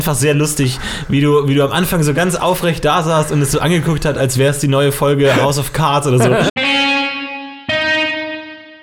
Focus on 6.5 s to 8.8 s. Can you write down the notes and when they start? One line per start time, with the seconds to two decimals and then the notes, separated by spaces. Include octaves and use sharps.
6.58 C4
6.64 C#4
7.69 D#4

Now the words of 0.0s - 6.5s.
einfach sehr lustig, wie du, wie du am Anfang so ganz aufrecht da saßt und es so angeguckt hat, als wäre es die neue Folge House of Cards oder so.